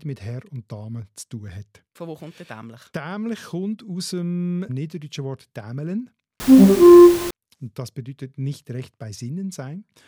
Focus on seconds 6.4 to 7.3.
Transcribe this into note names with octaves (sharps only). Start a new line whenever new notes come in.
C4
G3
G4
F4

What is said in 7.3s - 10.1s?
Und das bedeutet nicht recht bei Sinnen sein.